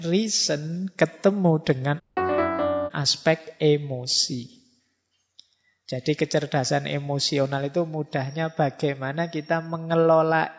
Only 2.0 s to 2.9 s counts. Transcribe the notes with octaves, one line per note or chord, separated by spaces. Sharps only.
F#2 F#4
D4
F#2 E4
F#2 D4